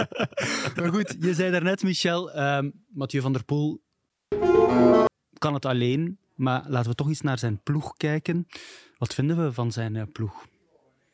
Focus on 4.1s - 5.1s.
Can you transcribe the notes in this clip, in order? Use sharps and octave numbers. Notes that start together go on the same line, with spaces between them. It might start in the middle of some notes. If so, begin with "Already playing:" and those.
G#4
F4 F#4
A4
G#4
B2
F4
A3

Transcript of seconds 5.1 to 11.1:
kan het alleen, maar laten we toch eens naar zijn ploeg kijken. Wat vinden we van zijn uh, ploeg?